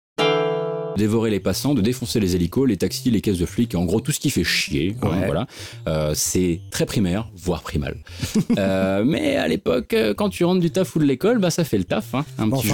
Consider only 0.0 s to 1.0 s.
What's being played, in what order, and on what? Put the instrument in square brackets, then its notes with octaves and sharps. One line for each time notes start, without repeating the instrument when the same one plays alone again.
[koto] D3 E3 F5 G5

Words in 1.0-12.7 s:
dévorer les passants, de défoncer les hélicos, les taxis, les caisses de flics, en gros tout ce qui fait chier. hein, voilà, Euh, c'est très primaire, voire primal. Euh, mais à l'époque, euh, quand tu rentres du taf ou de l'école, bah ça fait le taf, hein, un Bon, petit jeu